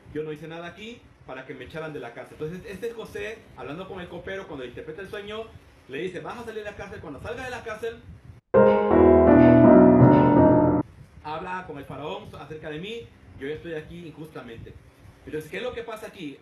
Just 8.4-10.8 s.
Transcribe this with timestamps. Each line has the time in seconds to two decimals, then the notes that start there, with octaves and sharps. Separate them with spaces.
8.54 G#3 A#4 C5
8.90 E2 E4 F#4
9.27 B2 D4 E4
9.63 B1 D#4
9.99 F1 D4
10.36 F2 D#4